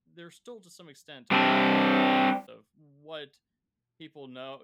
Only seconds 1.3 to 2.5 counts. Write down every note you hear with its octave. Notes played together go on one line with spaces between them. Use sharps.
G3 C4 D4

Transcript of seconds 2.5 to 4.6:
of what people know